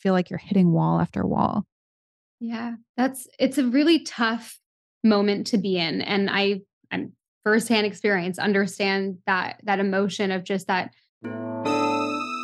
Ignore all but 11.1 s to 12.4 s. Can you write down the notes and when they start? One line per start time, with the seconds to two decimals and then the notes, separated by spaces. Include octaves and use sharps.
11.24 A2 B3 E4
11.65 D4 A4 D#6 E6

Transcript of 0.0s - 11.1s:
feel like you're hitting wall after wall. Yeah, that's it's a really tough moment to be in. And I I'm firsthand experience understand that that emotion of just that